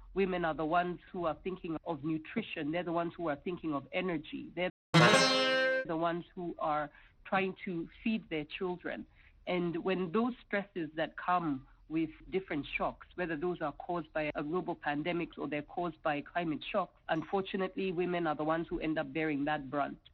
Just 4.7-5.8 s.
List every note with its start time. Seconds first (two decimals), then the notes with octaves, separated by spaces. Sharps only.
4.94 E3
5.00 A#2
5.07 G#3
5.13 C4